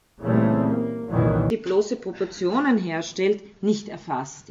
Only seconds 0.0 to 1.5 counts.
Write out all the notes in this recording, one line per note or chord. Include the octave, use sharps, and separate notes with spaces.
A#2 C#3 E3 G3 A3 C4
A#3
C2 F2 A#2 D#3 E3 F#3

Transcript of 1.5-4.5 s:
die bloße Proportionen herstellt, nicht erfasst